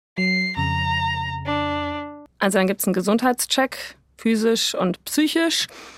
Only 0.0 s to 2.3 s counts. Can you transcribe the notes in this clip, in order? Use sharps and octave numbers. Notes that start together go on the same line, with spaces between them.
F#3 C7
F2 C#3 A#5
D4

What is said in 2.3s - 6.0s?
Also dann gibt es einen Gesundheitscheck, physisch und psychisch.